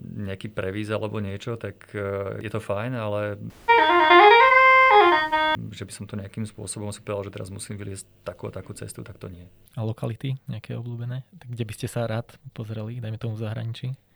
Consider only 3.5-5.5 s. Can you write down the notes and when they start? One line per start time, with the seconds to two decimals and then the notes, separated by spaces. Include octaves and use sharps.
3.69 A#4
3.79 D#4
3.90 F4
4.00 D#4
4.10 F4
4.20 G#4
4.31 A#4
4.41 C5
4.51 C5
4.91 G#4
5.01 F4
5.12 D#4
5.32 D#4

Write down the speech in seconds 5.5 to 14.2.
že by som to nejakým spôsobom si povedal, že teraz musím vyliesť takú a takú cestu, tak to nie. A lokality nejaké obľúbené? Tak kde by ste sa rád pozreli, dajme tomu v zahraničí?